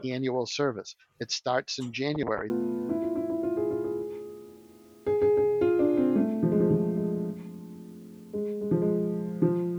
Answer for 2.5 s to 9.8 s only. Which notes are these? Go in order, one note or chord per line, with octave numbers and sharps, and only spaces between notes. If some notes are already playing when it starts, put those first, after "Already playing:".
Already playing: A3 B3 F4
E4
F4
E4
E4
F4
G#4
F4
G#4
G#4
G#4
G#4
F4
D4
C4
A3
F3
G#3
F3
F3
G#3
G#3
G#3
F3
G#3
F3